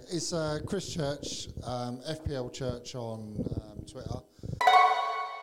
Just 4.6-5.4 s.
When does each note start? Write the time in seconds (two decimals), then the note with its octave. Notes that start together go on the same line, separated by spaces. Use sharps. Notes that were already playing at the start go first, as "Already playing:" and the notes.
4.61 B5
4.67 F#5
4.73 C#6